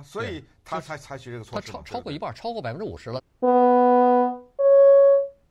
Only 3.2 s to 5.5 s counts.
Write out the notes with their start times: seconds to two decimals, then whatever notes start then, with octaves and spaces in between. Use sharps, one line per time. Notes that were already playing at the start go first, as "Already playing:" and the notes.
3.44 B3
4.60 C#5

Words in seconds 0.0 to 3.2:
所以他才采取这个措施。他超超过一半，超过百分之五十了。